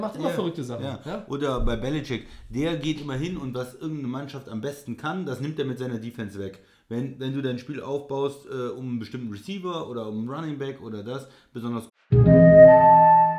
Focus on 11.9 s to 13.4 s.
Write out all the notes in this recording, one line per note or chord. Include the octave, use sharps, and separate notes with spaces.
C#2 B2 G#4
E3 C4 D#5
A5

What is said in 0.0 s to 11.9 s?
macht immer Ja, verrückte Sachen. Ja. Ja? Oder bei Belichick, der geht immer hin und was irgendeine Mannschaft am besten kann, das nimmt er mit seiner Defense weg. Wenn, wenn du dein Spiel aufbaust, äh, um einen bestimmten Receiver oder um einen Running Back oder das besonders